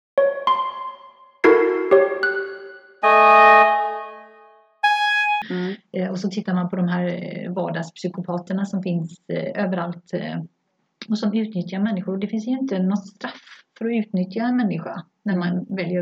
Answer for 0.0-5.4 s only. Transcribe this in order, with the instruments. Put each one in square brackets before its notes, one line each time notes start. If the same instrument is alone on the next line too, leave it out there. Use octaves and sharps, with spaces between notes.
[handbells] C#5
C6
E4 F#4 A4 A#4 G#6 C7
G4 C#5
F#6
[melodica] A3 D#5 G#5
[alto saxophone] G#5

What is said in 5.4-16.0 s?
Mm. Eh, Och så tittar man på de här vardagspsykopaterna som finns överallt och som utnyttjar människor. Och det finns ju inte något straff för att utnyttja en människa när man väljer